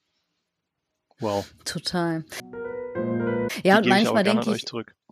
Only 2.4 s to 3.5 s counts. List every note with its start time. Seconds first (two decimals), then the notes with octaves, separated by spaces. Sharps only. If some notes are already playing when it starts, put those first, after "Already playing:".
Already playing: B2 F#3
2.53 A#4
2.64 B4
2.95 A#2 F3 G#3 C5
3.20 A#4
3.27 B4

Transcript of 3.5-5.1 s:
Ja, und manchmal denke ich. Zurück.